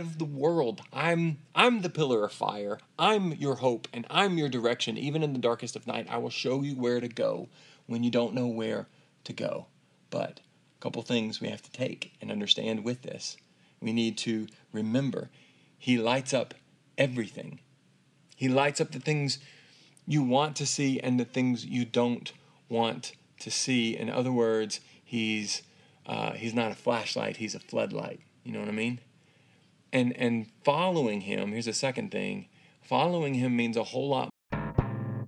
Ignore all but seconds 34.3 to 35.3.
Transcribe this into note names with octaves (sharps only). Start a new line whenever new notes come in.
A1 D3 G#3
A2 C3 G3 G#3